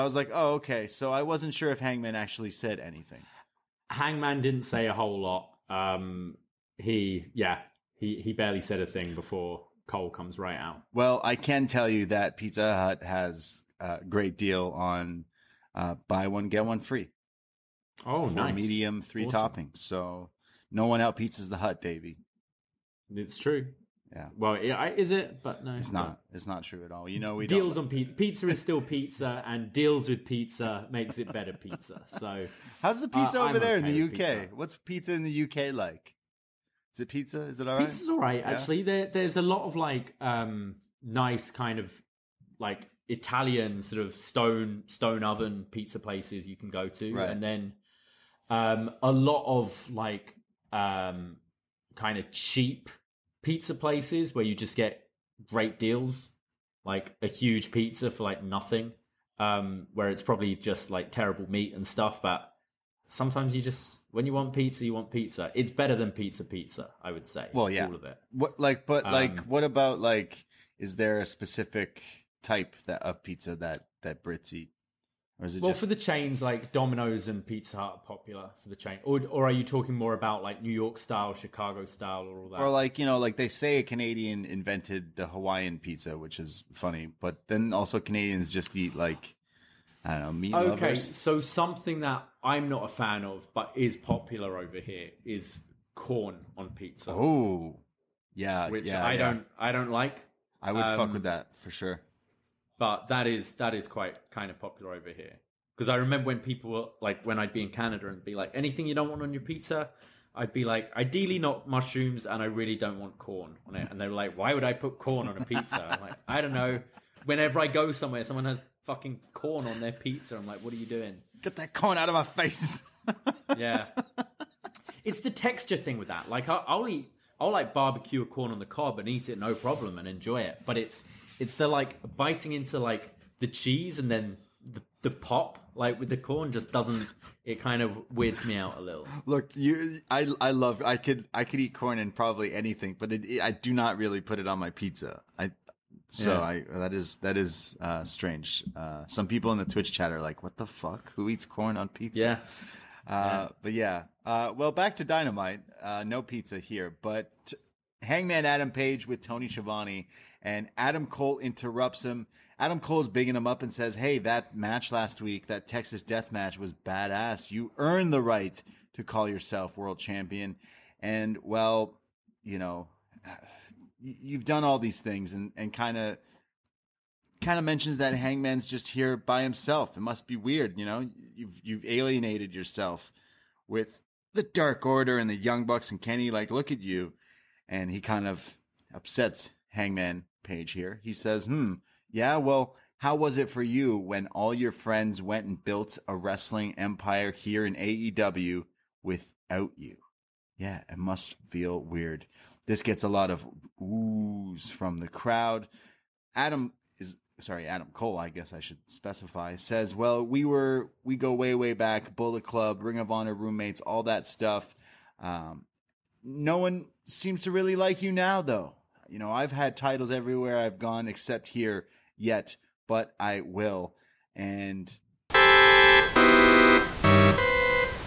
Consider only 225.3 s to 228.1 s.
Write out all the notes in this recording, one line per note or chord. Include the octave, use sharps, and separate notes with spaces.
G4 A4 C5 G#5 B5 E6
B3 D#4 E4 F#4 G4 C5
G2 D#3 C#5 E5
B4 C5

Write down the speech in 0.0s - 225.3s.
I was like, oh, okay. So I wasn't sure if Hangman actually said anything. Hangman didn't say a whole lot. Um, he, yeah, he he barely said a thing before Cole comes right out. Well, I can tell you that Pizza Hut has a great deal on uh, buy one get one free Oh, nice. medium three Awesome. toppings. So no one out pizzas the hut, Davie. It's true. Yeah, Well, yeah, I- is it? But no, it's not. It's not true at all. You know we Deals don't. on pizza. Pizza is still pizza, and deals with pizza makes it better pizza. So How's the pizza Uh, over I'm there in the UK? pizza. What's pizza in the UK like? Is it pizza? Is it all right? pizza's all right. Actually, there, there's a lot of like um, nice kind of like Italian sort of stone stone oven pizza places you can go to, Right. and then um, a lot of like um, kind of cheap pizza places where you just get great deals, like a huge pizza for like nothing, um, where it's probably just like terrible meat and stuff, but sometimes you just when you want pizza, you want pizza. It's better than pizza pizza, I would say. Well, yeah. all of it. What like, but like, Um, what about like? Is there a specific type that of pizza that that Brits eat, or is it Well, just for the chains like Domino's and Pizza Hut are popular for the chain, or or are you talking more about like New York style, Chicago style, or all that? or like you know like they say a Canadian invented the Hawaiian pizza, which is funny, but then also Canadians just eat like I don't know meat okay, lovers. so something that I'm not a fan of, but is popular over here, is corn on pizza, Oh, yeah, which yeah, I yeah. don't I don't like. I would fuck um, with that for sure. but that is that is quite kind of popular over here because I remember when people were like when I'd be in Canada and be like anything you don't want on your pizza I'd be like ideally not mushrooms and I really don't want corn on it and they were like why would I put corn on a pizza I'm like I don't know whenever I go somewhere someone has fucking corn on their pizza. I'm like what are you doing? Get that corn out of my face. yeah. It's the texture thing with that. Like I'll eat I'll like barbecue a corn on the cob and eat it no problem and enjoy it. But it's it's the like biting into like the cheese and then the, the pop like with the corn just doesn't it kind of weirds me out a little. Look, you, I, I love, I could, I could eat corn in probably anything, but it, I do not really put it on my pizza. I, so Yeah. I, that is, that is, uh, strange. Uh, some people in the Twitch chat are like, what the fuck? Who eats corn on pizza? yeah Uh, but yeah. Uh, well, back to Dynamite. Uh, no pizza here, but Hangman Adam Page with Tony Schiavone and Adam Cole interrupts him. Adam Cole's bigging him up and says, Hey, that match last week, that Texas death match was badass. You earned the right to call yourself world champion. And well, you know, you've done all these things and, and kind of, kind of mentions that Hangman's just here by himself. It must be weird, you know. You've you've alienated yourself with the Dark Order and the Young Bucks and Kenny. Like, look at you, and he kind of upsets Hangman Page here. He says, "Hmm, yeah, well." How was it for you when all your friends went and built a wrestling empire here in AEW without you? Yeah, it must feel weird. This gets a lot of oohs from the crowd. Adam is sorry, Adam Cole, I guess I should specify, says, well, we were, we go way, way back, Bullet Club, Ring of Honor roommates, all that stuff. Um, no one seems to really like you now, though. You know, I've had titles everywhere I've gone except here yet, but I will. And